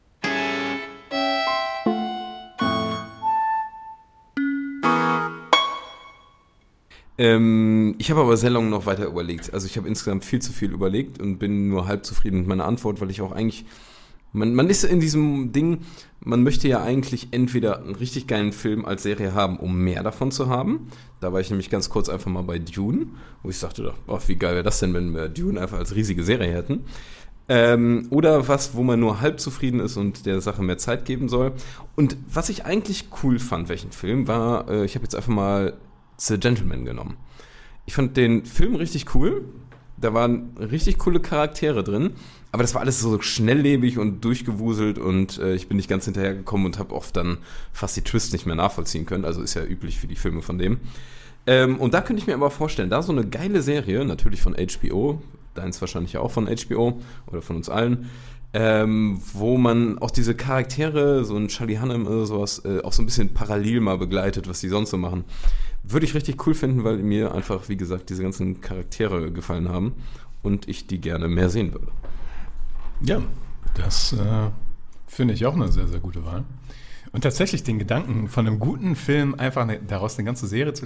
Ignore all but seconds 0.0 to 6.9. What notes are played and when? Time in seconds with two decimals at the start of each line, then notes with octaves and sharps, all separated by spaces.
0.24 G3 C#4 E4 G#4 A4
1.11 C#4 E5 G5
1.47 C6
1.86 A3 F4 F#5
2.59 F2 A2 C#6 F#6
3.23 A5
4.37 C#4
4.83 E3 B3 G#4 A#4 C#6
5.53 C#6